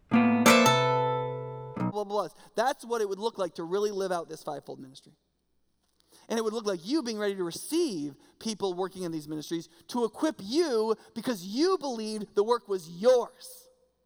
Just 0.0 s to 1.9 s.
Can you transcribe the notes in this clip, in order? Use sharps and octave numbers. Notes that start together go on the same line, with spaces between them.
A2 A#3 B3
A#3 A4 B4 C5 D5 E5
C3 A4
B1 G2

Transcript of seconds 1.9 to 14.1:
blah blah. That's what it would look like to really live out this fivefold ministry. And it would look like you being ready to receive people working in these ministries to equip you because you believed the work was yours.